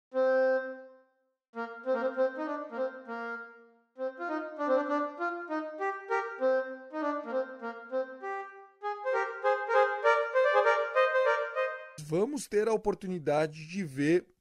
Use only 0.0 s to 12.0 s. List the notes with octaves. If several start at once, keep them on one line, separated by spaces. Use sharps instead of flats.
C4
A#3
C4
A#3
C4
C4
D#4
D4
A#3
C4
A#3
C4
F4
D#4
D4
C4
D4
D4
F4
D#4
G4
G4 A#4
C4
D#4
D4
A#3
C4
A#3
C4
G4
G#4
C5
G4 A#4
G#4 C5
A#4
G#4 C5
A#4 D5
C5
D5
G#4 C5
A#4 D5
C5 D#5
C5
A#4 D5
C5 D#5